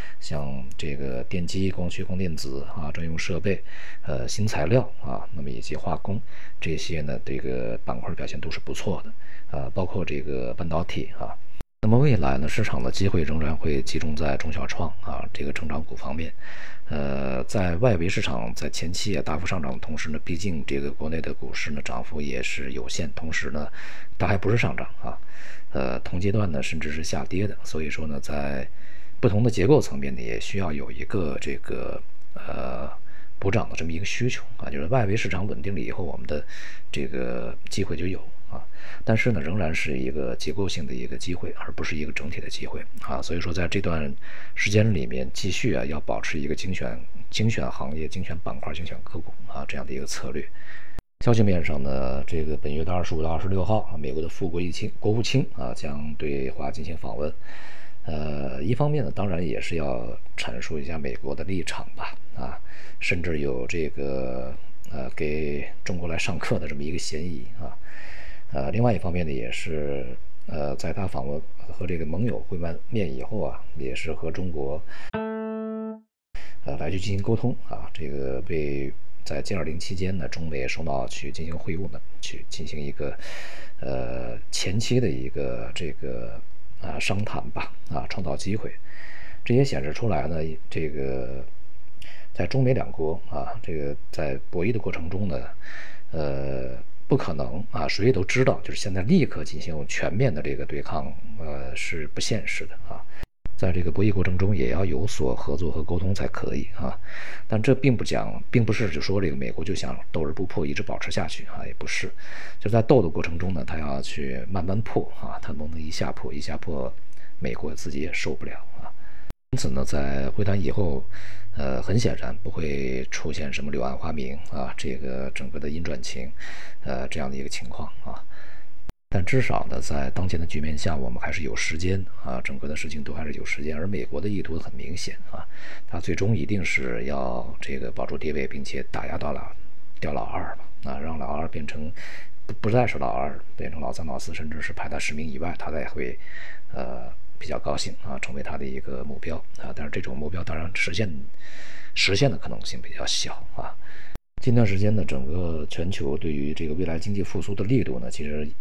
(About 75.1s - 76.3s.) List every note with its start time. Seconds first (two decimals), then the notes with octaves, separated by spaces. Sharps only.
75.14 A3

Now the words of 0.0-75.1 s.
像这个电机、光学、光电子啊、专用设备、呃新材料啊，那么以及化工这些呢，这个板块表现都是不错的啊。包括这个半导体啊。那么未来呢，市场的机会仍然会集中在中小创啊这个成长股方面。呃，在外围市场在前期也大幅上涨的同时呢，毕竟这个国内的股市呢涨幅也是有限，同时呢，它还不是上涨啊，呃，同阶段呢甚至是下跌的，所以说呢，在不同的结构层面呢，也需要有一个这个呃补涨的这么一个需求啊，就是外围市场稳定了以后，我们的这个机会就有。啊，但是呢，仍然是一个结构性的一个机会，而不是一个整体的机会啊。所以说，在这段时间里面，继续啊要保持一个精选、精选行业、精选板块、精选个股啊这样的一个策略。消息面上呢，这个本月的二十五到二十六号啊，美国的副国务卿国务卿啊将对华进行访问。呃，一方面呢，当然也是要阐述一下美国的立场吧啊，甚至有这个呃给中国来上课的这么一个嫌疑啊。呃，另外一方面呢，也是呃，在他访问和这个盟友会完面以后啊，也是和中国